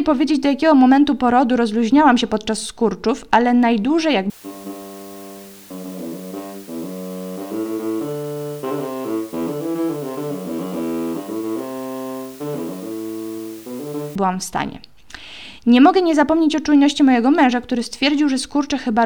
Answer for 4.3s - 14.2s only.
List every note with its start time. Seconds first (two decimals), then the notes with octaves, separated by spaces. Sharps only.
4.44 G2
4.65 G2
5.69 F#2
5.84 F#2
5.98 E2
6.12 F#2
6.32 G2
6.67 E2
6.82 F#2
7.37 G2
7.51 A2
7.65 A2
7.79 A2
8.00 D3
8.62 C3
8.71 D3
8.79 C3
9.05 A2
9.32 E2
9.47 D3
9.61 E3
9.75 E3
9.88 D3
10.02 C3
10.17 D3
10.31 F#2
10.45 E2
10.58 F#2
10.72 E2
11.14 G2
11.28 A2
11.42 A2
11.56 C3
12.40 D3
12.54 E2
12.68 F#2
12.81 A2
13.66 B2
13.79 D3
13.93 D3